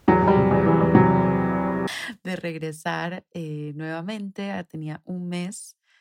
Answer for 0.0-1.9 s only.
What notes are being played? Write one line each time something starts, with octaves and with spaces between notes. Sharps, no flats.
E2 F#3
E2
G3
C3
E2
E2 E3
E2
C3 F#3